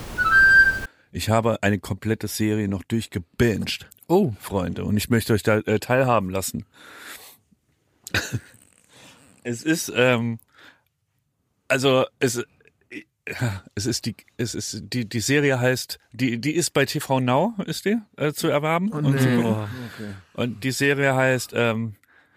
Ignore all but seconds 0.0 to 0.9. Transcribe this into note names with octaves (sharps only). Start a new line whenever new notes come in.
F#6
E6
G6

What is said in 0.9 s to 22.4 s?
ich habe eine komplette Serie noch durchgebinged, Oh, Freunde. Und ich möchte euch da äh, teilhaben lassen. es ist, ähm, also es, äh, es ist die, es ist die, die Serie heißt, die, die ist bei TV Now, ist die äh, zu erwerben und zu gucken. Und die Serie heißt ähm,